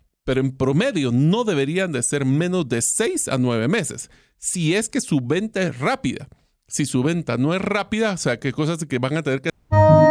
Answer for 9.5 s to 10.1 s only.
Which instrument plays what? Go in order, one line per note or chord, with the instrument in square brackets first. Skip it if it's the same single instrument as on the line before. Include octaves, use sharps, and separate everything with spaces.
[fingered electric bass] G#2 [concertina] D#4 D#5
[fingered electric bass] D#3 B3 D4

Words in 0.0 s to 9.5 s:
pero en promedio no deberían de ser menos de 6 a 9 meses, si es que su venta es rápida. Si su venta no es rápida, o sea, que cosas que van a tener que